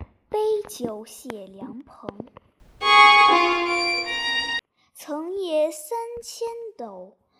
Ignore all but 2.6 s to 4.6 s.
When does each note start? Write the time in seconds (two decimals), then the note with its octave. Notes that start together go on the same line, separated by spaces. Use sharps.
2.83 G#4 C#6
3.31 F4
3.68 D7
4.07 A#5